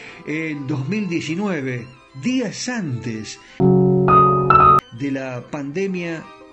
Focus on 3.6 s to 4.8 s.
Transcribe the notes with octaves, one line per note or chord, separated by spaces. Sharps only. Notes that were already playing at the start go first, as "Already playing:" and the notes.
Already playing: C#3 F#3
D#6
E6
D#6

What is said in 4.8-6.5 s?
de la pandemia